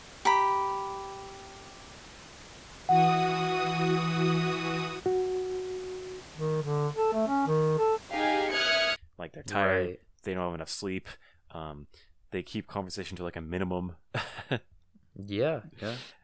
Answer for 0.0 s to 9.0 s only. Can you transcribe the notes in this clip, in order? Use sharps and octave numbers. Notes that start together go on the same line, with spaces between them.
G4 A#5 B5
E3 F#4 F#5 D#6
F#4
D#3
D3
A4
A3
C#4
D#3
A4
D#4 G4 G#4 F5 G#5
E5 D#6 F6 F#6 G#6 C#7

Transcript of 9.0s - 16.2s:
Like they're tired. Right. They don't have enough sleep. Um, they keep conversation to like a minimum. Yeah. Yeah.